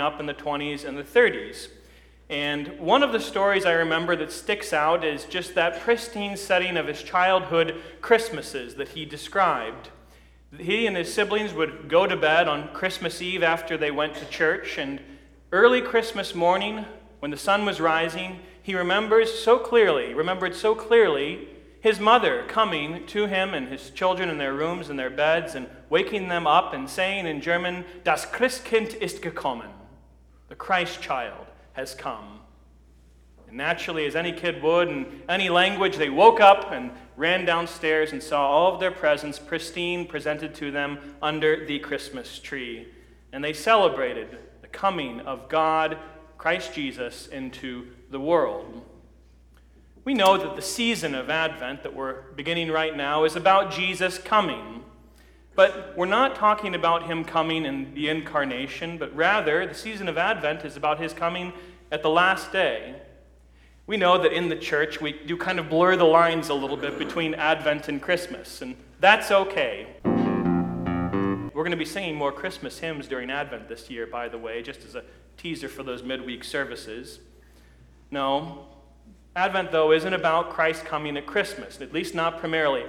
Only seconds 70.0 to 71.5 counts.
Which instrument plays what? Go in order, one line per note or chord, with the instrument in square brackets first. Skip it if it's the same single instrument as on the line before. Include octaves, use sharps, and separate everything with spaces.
[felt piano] A#1 A#2 F3 C4 [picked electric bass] G2
[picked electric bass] G2
F2
F2
G2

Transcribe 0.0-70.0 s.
up in the 20s and the 30s. And one of the stories I remember that sticks out is just that pristine setting of his childhood Christmases that he described. He and his siblings would go to bed on Christmas Eve after they went to church, and early Christmas morning, when the sun was rising, he remembers so clearly, remembered so clearly, his mother coming to him and his children in their rooms and their beds and waking them up and saying in German, Das Christkind ist gekommen. The Christ child has come. And naturally, as any kid would in any language, they woke up and ran downstairs and saw all of their presents pristine presented to them under the Christmas tree. And they celebrated the coming of God, Christ Jesus, into the world. We know that the season of Advent that we're beginning right now is about Jesus coming. But we're not talking about him coming in the incarnation, but rather the season of Advent is about his coming at the last day. We know that in the church we do kind of blur the lines a little bit between Advent and Christmas, and that's okay.